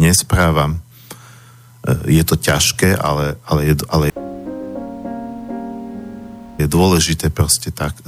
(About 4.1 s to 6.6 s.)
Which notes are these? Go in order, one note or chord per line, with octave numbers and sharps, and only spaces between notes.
G2 C#4 F4
C4 D#4
G2
A#3 C#4
C3 A#3 C#4
G3 A#3 C#4
G#2